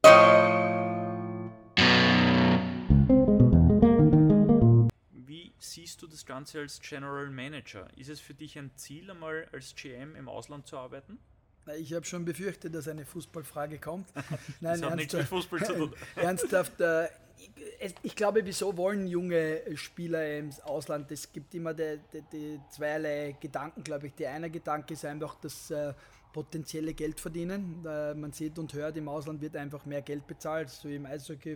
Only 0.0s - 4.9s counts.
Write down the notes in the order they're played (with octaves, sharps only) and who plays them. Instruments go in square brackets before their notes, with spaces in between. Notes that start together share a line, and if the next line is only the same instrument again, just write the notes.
[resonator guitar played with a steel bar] A2 F3 F#3 C#5 D#5
[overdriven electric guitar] F#2 B2
[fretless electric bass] C#2
C4
G#3
B2
E2
G#3
A#3
D#3
D#3
G#3
A#3
A#2